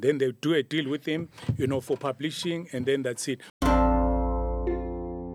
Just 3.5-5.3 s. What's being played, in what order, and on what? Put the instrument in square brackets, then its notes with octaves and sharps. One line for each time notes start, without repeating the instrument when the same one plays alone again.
[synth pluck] A1 C4 C6 [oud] F2 D4
[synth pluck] F4